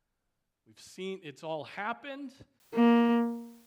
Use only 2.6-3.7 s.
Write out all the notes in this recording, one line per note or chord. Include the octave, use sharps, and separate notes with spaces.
A#3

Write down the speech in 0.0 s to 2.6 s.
we've seen it's all happened,